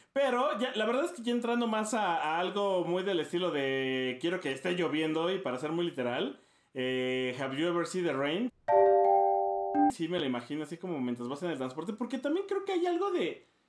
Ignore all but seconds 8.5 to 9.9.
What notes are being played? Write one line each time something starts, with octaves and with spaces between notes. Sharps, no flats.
G4 D5 F5 A5
F5
G5
D4 G5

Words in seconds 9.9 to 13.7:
Sí, me la imagino así como mientras vas en el transporte. Porque también creo que hay algo de.